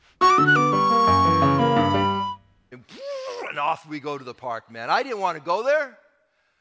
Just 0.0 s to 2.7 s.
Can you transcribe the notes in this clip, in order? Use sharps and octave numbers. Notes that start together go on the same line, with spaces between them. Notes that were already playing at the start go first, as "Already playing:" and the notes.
F#4 C#6
D6
D3 E6
F#6
B3 D6
G3 C#6
A#3
F#2
E3
C#3
A#3 B5
G2
G3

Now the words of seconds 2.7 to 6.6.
in. And off we go to the park, man. I didn't want to go there.